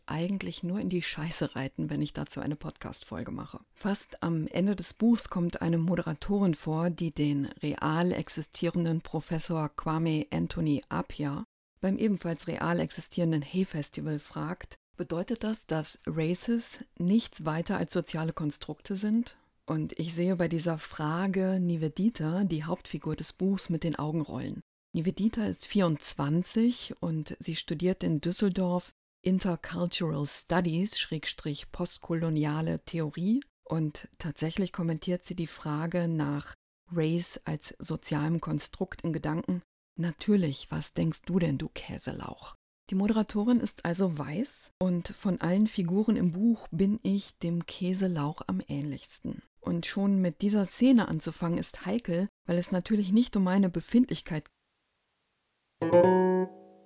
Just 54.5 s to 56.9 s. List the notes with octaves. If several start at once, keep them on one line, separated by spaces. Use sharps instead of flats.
E3
F3
F#3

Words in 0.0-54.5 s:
eigentlich nur in die Scheiße reiten, wenn ich dazu eine Podcast-Folge mache. Fast am Ende des Buchs kommt eine Moderatorin vor, die den real existierenden Professor Kwame Anthony Apia beim ebenfalls real existierenden Hay Festival fragt, bedeutet das, dass Races nichts weiter als soziale Konstrukte sind? Und ich sehe bei dieser Frage Nivedita, die Hauptfigur des Buchs, mit den Augen rollen. Nivedita ist 24 und sie studiert in Düsseldorf Intercultural Studies, Schrägstrich postkoloniale Theorie. Und tatsächlich kommentiert sie die Frage nach Race als sozialem Konstrukt in Gedanken. Natürlich, was denkst du denn, du Käselauch? Die Moderatorin ist also weiß und von allen Figuren im Buch bin ich dem Käselauch am ähnlichsten. Und schon mit dieser Szene anzufangen ist heikel, weil es natürlich nicht um meine Befindlichkeit